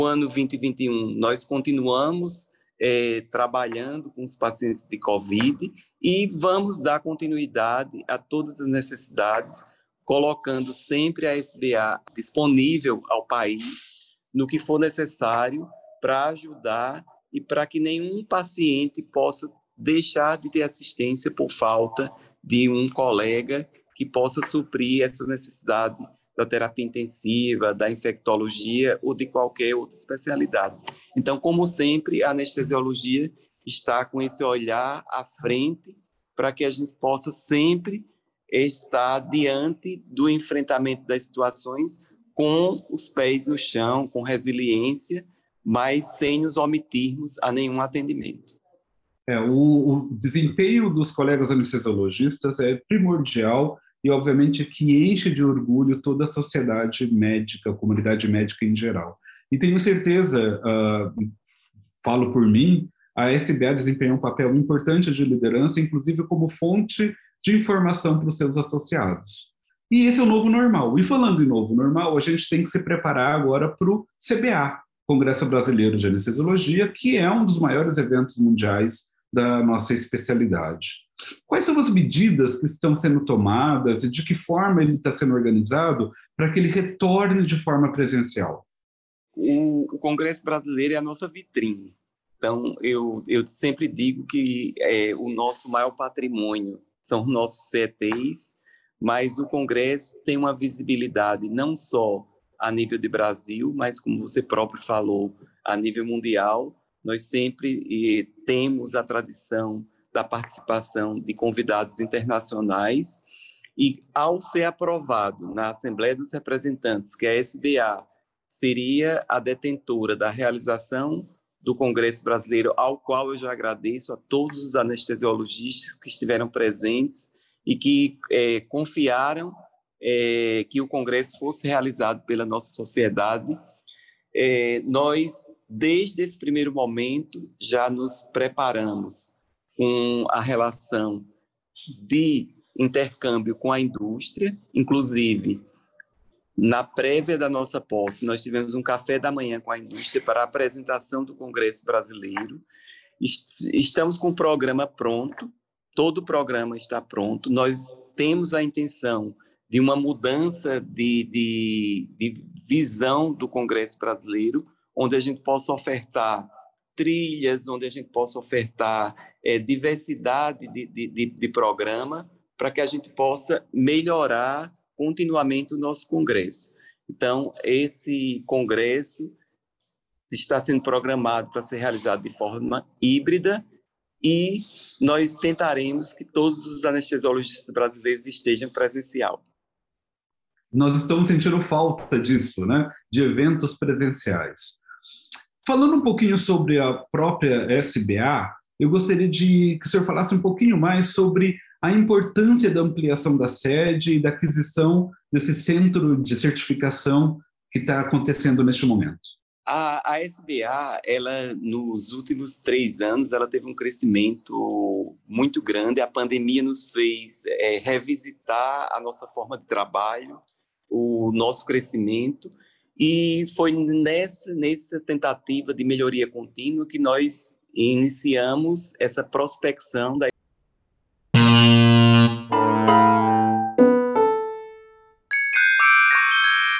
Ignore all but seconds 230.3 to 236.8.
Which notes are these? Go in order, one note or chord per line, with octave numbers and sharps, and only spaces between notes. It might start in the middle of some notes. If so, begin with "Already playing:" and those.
A#2
A2 D4 A#4 A5 B5
G#4 F5 A#5 B5
G5
B3
A4
G#6 C#7
F#6 G6 C7 C#7 D#7
D6 E6 G6 C#7 D7
C#6 D6 F#6 G#6 A#6
C#6 G6 G7
G#6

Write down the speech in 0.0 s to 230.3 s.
ano 2021 nós continuamos é, trabalhando com os pacientes de Covid e vamos dar continuidade a todas as necessidades, colocando sempre a SBA disponível ao país no que for necessário para ajudar e para que nenhum paciente possa deixar de ter assistência por falta de um colega que possa suprir essa necessidade da terapia intensiva, da infectologia ou de qualquer outra especialidade. Então, como sempre, a anestesiologia está com esse olhar à frente para que a gente possa sempre estar diante do enfrentamento das situações com os pés no chão, com resiliência, mas sem nos omitirmos a nenhum atendimento. É, o, o desempenho dos colegas anestesiologistas é primordial e, obviamente, que enche de orgulho toda a sociedade médica, a comunidade médica em geral. E tenho certeza, uh, falo por mim, a SBA desempenhou um papel importante de liderança, inclusive como fonte de informação para os seus associados. E esse é o novo normal. E falando em novo normal, a gente tem que se preparar agora para o CBA, Congresso Brasileiro de Anestesiologia, que é um dos maiores eventos mundiais da nossa especialidade. Quais são as medidas que estão sendo tomadas e de que forma ele está sendo organizado para que ele retorne de forma presencial? O, o Congresso Brasileiro é a nossa vitrine. Então, eu, eu sempre digo que é, o nosso maior patrimônio são nossos CETs, mas o Congresso tem uma visibilidade não só a nível de Brasil, mas como você próprio falou, a nível mundial, nós sempre temos a tradição da participação de convidados internacionais e ao ser aprovado na Assembleia dos Representantes que a SBA seria a detentora da realização do Congresso Brasileiro, ao qual eu já agradeço a todos os anestesiologistas que estiveram presentes e que é, confiaram é, que o Congresso fosse realizado pela nossa sociedade. É, nós desde esse primeiro momento, já nos preparamos com a relação de intercâmbio com a indústria, inclusive na prévia da nossa posse, nós tivemos um café da manhã com a indústria para a apresentação do Congresso Brasileiro. Estamos com o programa pronto, todo o programa está pronto. Nós temos a intenção de uma mudança de, de, de visão do Congresso Brasileiro, onde a gente possa ofertar trilhas, onde a gente possa ofertar é, diversidade de, de, de, de programa, para que a gente possa melhorar continuamente o nosso congresso. Então, esse congresso está sendo programado para ser realizado de forma híbrida e nós tentaremos que todos os anestesiologistas brasileiros estejam presencial. Nós estamos sentindo falta disso, né? De eventos presenciais. Falando um pouquinho sobre a própria SBA, eu gostaria de que o senhor falasse um pouquinho mais sobre a importância da ampliação da sede e da aquisição desse centro de certificação que está acontecendo neste momento. A, a, SBA, ela nos últimos três anos, ela teve um crescimento muito grande. A pandemia nos fez é, revisitar a nossa forma de trabalho, o nosso crescimento e foi nessa, nessa tentativa de melhoria contínua que nós iniciamos essa prospecção da